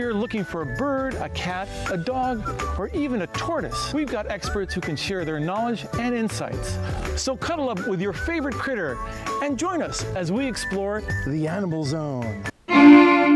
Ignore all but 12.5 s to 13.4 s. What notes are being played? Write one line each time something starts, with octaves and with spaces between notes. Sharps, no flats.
D4 F4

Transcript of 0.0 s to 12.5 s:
you're looking for a bird, a cat, a dog, or even a tortoise, we've got experts who can share their knowledge and insights. So cuddle up with your favorite critter and join us as we explore the Animal Zone.